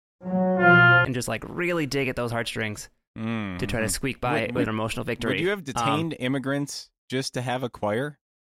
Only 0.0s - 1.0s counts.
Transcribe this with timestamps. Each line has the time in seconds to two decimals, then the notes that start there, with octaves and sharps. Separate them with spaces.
0.25 F#3
0.59 B1 F3 F4